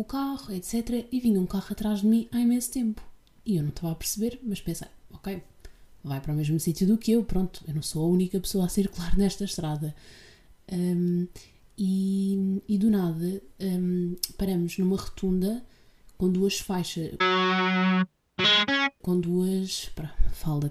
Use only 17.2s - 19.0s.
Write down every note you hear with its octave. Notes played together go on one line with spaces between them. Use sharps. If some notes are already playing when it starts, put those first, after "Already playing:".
Already playing: F#3
F#3
G#3
C#4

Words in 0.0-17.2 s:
o carro, etc. E vinha um carro atrás de mim há imenso tempo. E eu não estava a perceber, mas pensei, ok, vai para o mesmo sítio do que eu, pronto, eu não sou a única pessoa a circular nesta estrada. Um, e, e, do nada um, paramos numa rotunda com duas faixas,